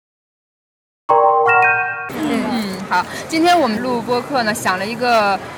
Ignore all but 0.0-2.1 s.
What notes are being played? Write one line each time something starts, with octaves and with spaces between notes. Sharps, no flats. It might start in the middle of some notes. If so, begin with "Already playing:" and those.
A#4 D5 G5 A#5 C6 C#6
F#5 C#6 F6 A#6 E7
G6 D#7